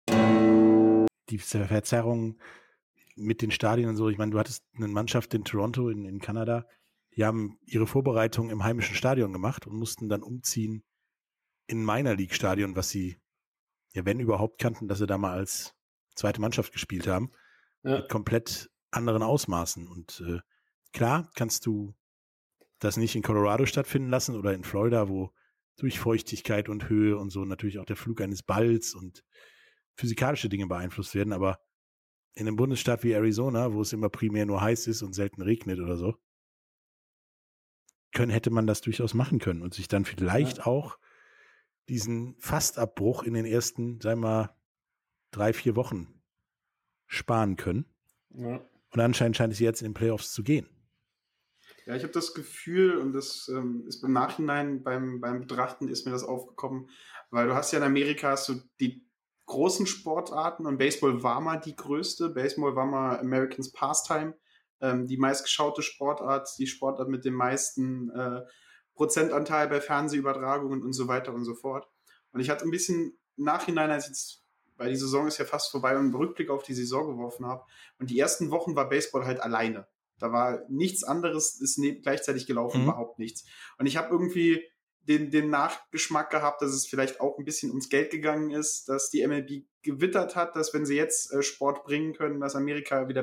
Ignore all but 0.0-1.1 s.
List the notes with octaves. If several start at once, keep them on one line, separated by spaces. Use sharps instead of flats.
E2 A2